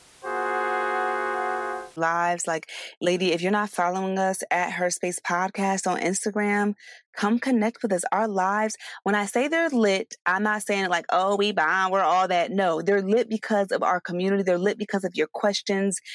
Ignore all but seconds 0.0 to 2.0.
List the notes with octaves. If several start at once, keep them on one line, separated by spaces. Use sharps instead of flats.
A#3 F4 F#4 G#4 C5 F#5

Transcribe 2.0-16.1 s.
lives. Like, lady, if you're not following us at Her Space Podcast on Instagram, come connect with us. Our lives, when I say they're lit, I'm not saying like, oh, we bond, we're all that. No, they're lit because of our community. They're lit because of your questions,